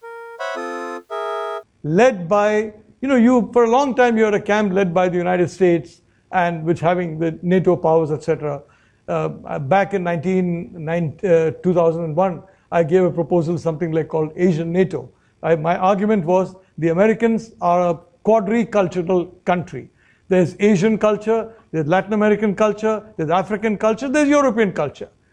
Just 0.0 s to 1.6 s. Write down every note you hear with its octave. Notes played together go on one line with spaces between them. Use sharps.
A#4
C5 C#5 E5 F#5 B5
C4 F4 A4 D#6
G#4 A#4 E5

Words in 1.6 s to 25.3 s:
led by, you know, you for a long time you had a camp led by the United States and which having the NATO powers, etc. Uh, back in 19, uh, 2001, I gave a proposal, something like called Asian NATO. I, my argument was the Americans are a quadricultural country. There's Asian culture, there's Latin American culture, there's African culture, there's European culture.